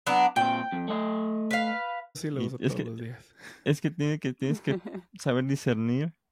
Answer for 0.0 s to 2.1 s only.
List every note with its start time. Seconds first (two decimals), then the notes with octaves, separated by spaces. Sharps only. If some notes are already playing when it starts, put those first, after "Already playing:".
0.07 F#3 B3 D4
0.36 A#2 C4 G5
0.72 F2
0.88 A3 D#5
1.51 B4 F5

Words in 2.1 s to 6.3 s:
sí lo uso todos los días. Es que, tiene que tienes que saber discernir